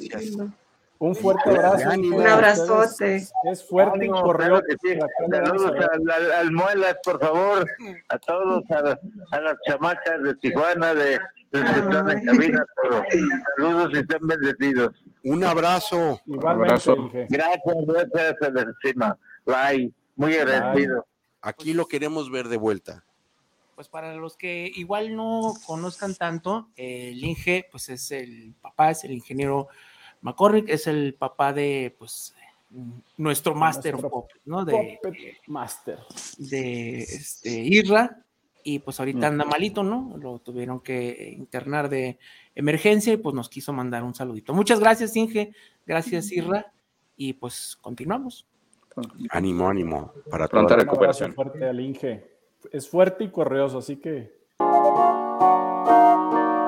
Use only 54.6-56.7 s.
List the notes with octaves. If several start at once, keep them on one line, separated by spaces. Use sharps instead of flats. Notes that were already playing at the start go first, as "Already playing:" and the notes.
Already playing: F3 G#3 A#3 D4 F4
F5
D5
A#3 D4 F#4 F5
F#3 D4 F#4 F#5
D#4 F#4 A#4 D#5 F5
A#3 D#4 F#4 D5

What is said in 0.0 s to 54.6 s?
Gracias. Un fuerte abrazo. Un abrazote. Es fuerte y sí. Saludos al, al- al Muelas, por favor, a todos, a, a las chamacas de Tijuana, de, están en cabina, pero saludos y estén bendecidos. Un abrazo. Igualmente, Abrazo. Gracias, gracias a la encima. Bye, muy agradecido. Aquí lo queremos ver de vuelta. Pues para los que igual no conozcan tanto, el Inge, pues es el papá, es el ingeniero McCormick, es el papá de, pues, nuestro Master Nuestro Puppets, ¿no? De, Puppet Master. de este, Irra, y pues ahorita anda malito, ¿no? Lo tuvieron que internar de emergencia y pues nos quiso mandar un saludito. Muchas gracias, Inge, gracias, Irra, y pues continuamos. Ánimo, ánimo. Para Pronta recuperación. fuerte al Inge. Es fuerte y correoso, así que